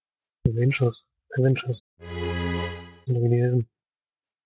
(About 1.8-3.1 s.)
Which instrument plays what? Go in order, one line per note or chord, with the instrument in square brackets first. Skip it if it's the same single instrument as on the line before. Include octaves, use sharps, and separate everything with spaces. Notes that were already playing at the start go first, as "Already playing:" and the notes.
[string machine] F2 G#4 B5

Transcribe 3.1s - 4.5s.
und heißen.